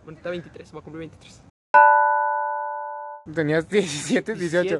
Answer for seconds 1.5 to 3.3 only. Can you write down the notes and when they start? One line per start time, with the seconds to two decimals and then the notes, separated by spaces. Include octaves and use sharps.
1.74 D5 A5 B5 F#6